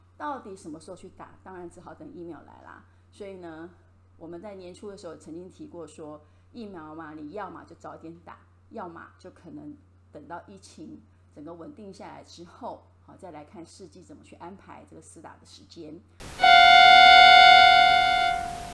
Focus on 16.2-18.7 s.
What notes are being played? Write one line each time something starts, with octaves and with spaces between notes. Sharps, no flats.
F5 F#5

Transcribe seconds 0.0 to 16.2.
到底什么时候去打？当然只好等疫苗来啦。所以呢，我们在年初的时候曾经提过说，疫苗嘛，你要么就早点打，要么就可能等到疫情整个稳定下来之后，好再来看世纪怎么去安排这个施打的时间。